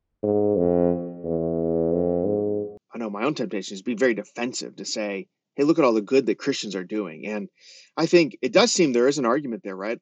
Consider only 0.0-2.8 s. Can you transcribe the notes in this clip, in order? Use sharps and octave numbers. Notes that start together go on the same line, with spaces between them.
G#2
F2
E2
F2
G#2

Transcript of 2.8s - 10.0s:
I know my own temptation is to be very defensive to say, hey, look at all the good that Christians are doing. And I think it does seem there is an argument there, right?